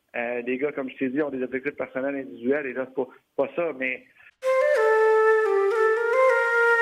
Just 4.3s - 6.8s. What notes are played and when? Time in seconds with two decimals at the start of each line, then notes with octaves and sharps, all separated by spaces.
4.43 C5
4.61 D5
4.77 A4
5.46 G4
5.71 A#4
5.76 A4
5.97 A#4
6.13 C5
6.30 A#4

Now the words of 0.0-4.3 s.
les gars, comme je t'ai dit, ont des objectifs personnels individuels, et là, c'est pas, ça, mais